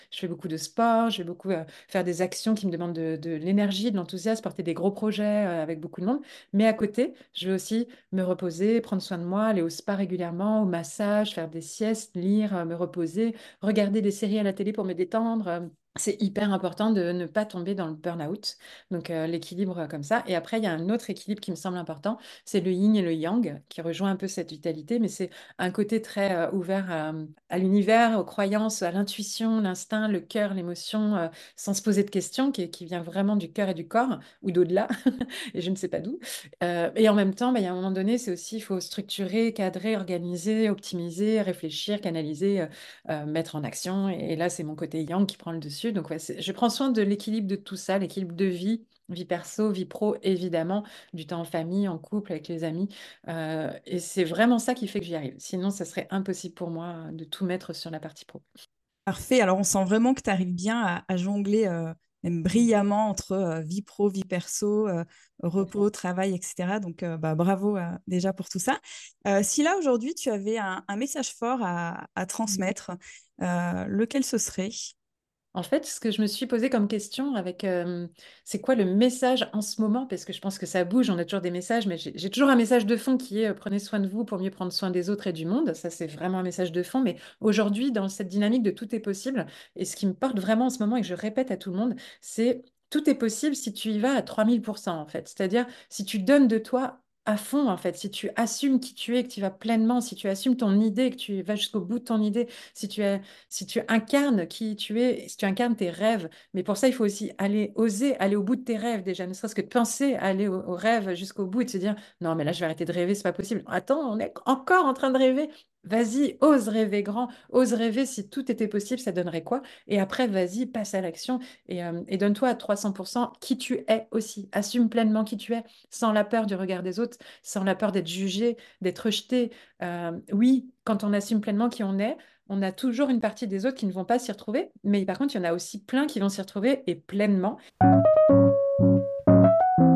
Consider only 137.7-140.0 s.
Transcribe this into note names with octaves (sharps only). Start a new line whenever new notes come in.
A2 F#3 C#4 F#5
E5
D#5
D#5
A2 F#3 C#4 C#5
A2 F#3 C#4
A2 F#3 C#4 D#5
E5
F#5
E3 C4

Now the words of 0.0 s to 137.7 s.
Je fais beaucoup de sport, je vais beaucoup euh, faire des actions qui me demandent de, l'énergie, de l'enthousiasme, porter des gros projets euh, avec beaucoup de monde. Mais à côté, je vais aussi me reposer, prendre soin de moi, aller au spa régulièrement, au massage, faire des siestes, lire, me reposer, regarder des séries à la télé pour me détendre c'est hyper important de ne pas tomber dans le burn-out. Donc, euh, l'équilibre euh, comme ça. Et après, il y a un autre équilibre qui me semble important, c'est le yin et le yang, qui rejoint un peu cette vitalité, mais c'est un côté très euh, ouvert à, l'univers, aux croyances, à l'intuition, l'instinct, le cœur, l'émotion, sans se poser de questions, qui, vient vraiment du cœur et du corps, ou d'au-delà, et je ne sais pas d'où. et en même temps, bah, il y a un moment donné, c'est aussi, il faut structurer, cadrer, organiser, optimiser, réfléchir, canaliser, mettre en action. Et là, c'est mon côté yang qui prend le dessus donc, je prends soin de l'équilibre de tout ça, l'équilibre de vie, vie perso, vie pro, évidemment, du temps en famille, en couple, avec les amis. Euh, et c'est vraiment ça qui fait que j'y arrive. Sinon, ça serait impossible pour moi de tout mettre sur la partie pro. Parfait. Alors, on sent vraiment que tu arrives bien à, jongler euh, même brillamment entre euh, vie pro, vie perso, repos, travail, etc. Donc, bah, bravo déjà pour tout ça. si là, aujourd'hui, tu avais un, message fort à transmettre, lequel ce serait? En fait, ce que je me suis posé comme question avec, c'est quoi le message en ce moment? Parce que je pense que ça bouge, on a toujours des messages, mais j'ai toujours un message de fond qui est prenez soin de vous pour mieux prendre soin des autres et du monde. Ça, c'est vraiment un message de fond. Mais aujourd'hui, dans cette dynamique de tout est possible, et ce qui me porte vraiment en ce moment et que je répète à tout le monde, c'est tout est possible si tu y vas à 3000%, en fait. C'est-à-dire, si tu donnes de toi à fond, en fait, si tu assumes qui tu es, que tu vas pleinement, si tu assumes ton idée, que tu vas jusqu'au bout de ton idée, si tu, si tu incarnes qui tu es, si tu incarnes tes rêves, mais pour ça, il faut aussi aller, oser aller au bout de tes rêves déjà, ne serait-ce que de penser à aller au, au rêve jusqu'au bout et de se dire, non, mais là, je vais arrêter de rêver, c'est pas possible. Attends, on est encore en train de rêver. Vas-y, ose rêver grand, ose rêver si tout était possible, ça donnerait quoi? Et après, vas-y, passe à l'action et, euh, et donne-toi à 300% qui tu es aussi. Assume pleinement qui tu es, sans la peur du regard des autres, sans la peur d'être jugé, d'être rejeté. Euh, oui, quand on assume pleinement qui on est, on a toujours une partie des autres qui ne vont pas s'y retrouver, mais par contre, il y en a aussi plein qui vont s'y retrouver et pleinement.